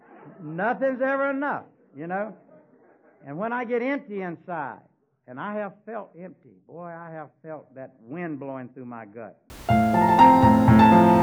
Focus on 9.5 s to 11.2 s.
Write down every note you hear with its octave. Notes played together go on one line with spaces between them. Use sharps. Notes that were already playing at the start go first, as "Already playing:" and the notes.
A2 F5
F3 A5
A#5
A5
C4 A#5
A2 A#5
A2
A5
F3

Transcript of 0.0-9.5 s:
Nothing's ever enough, you know? And when I get empty inside, and I have felt empty, boy, I have felt that wind blowing through my gut.